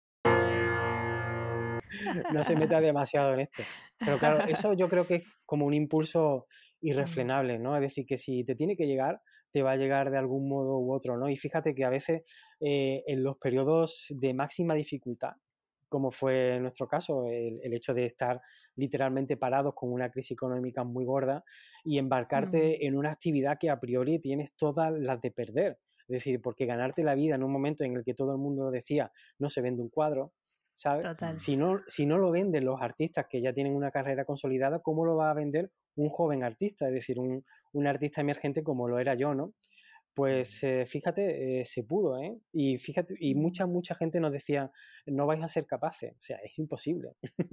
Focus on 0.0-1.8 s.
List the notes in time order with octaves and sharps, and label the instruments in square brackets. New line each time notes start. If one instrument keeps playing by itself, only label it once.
[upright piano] F#2 F3 A#3 [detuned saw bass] A#2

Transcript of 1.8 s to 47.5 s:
no se meta demasiado en esto. Pero claro, eso yo creo que es como un impulso irrefrenable, ¿no? Es decir, que si te tiene que llegar, te va a llegar de algún modo u otro, ¿no? Y fíjate que a veces eh, en los periodos de máxima dificultad, como fue en nuestro caso, el, hecho de estar literalmente parados con una crisis económica muy gorda y embarcarte en una actividad que a priori tienes todas las de perder. Es decir, porque ganarte la vida en un momento en el que todo el mundo decía no se vende un cuadro, ¿sabes? Si no, si no lo venden los artistas que ya tienen una carrera consolidada, ¿cómo lo va a vender un joven artista? Es decir, un, un artista emergente como lo era yo, ¿no? Pues eh, fíjate, eh, se pudo, ¿eh? Y fíjate, y mucha, mucha gente nos decía, no vais a ser capaces. O sea, es imposible,